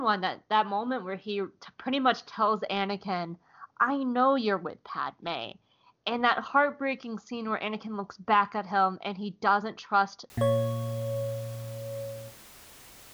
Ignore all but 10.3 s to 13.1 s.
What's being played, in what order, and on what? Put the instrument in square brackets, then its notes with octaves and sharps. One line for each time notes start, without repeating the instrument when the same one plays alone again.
[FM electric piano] A#2 C#5